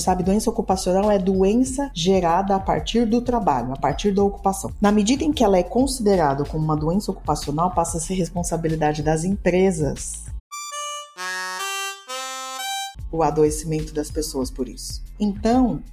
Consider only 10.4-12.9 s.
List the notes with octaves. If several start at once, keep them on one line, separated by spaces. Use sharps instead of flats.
D6
D5
F#3
G4
C4
G5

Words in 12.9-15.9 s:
o adoecimento das pessoas por isso. Então,